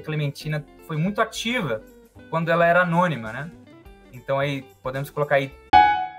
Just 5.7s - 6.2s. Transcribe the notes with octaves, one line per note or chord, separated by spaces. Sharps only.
F#5 G#5